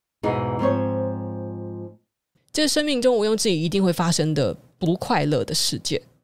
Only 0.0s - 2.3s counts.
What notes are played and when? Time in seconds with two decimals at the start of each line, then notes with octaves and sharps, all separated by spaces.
0.23 E2 G#2 B2 E3 D#4 G#4
0.59 G#2 F3 C4 C#5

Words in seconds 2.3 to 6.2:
这生命中毋庸置疑一定会发生的不快乐的事件，